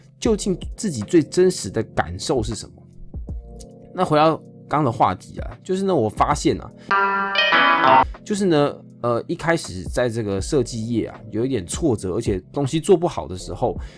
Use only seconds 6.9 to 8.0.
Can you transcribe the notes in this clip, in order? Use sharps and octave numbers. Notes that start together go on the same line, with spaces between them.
G3
D5 D#5
E3 B3 C#4
A2 C3